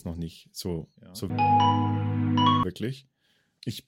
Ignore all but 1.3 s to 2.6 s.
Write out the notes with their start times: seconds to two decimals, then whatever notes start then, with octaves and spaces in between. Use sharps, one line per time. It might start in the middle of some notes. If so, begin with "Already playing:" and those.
Already playing: G#2 D#3 B3
1.39 G#5
1.60 B5
2.37 B5
2.46 C#6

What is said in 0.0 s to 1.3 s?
noch nicht so, ja. so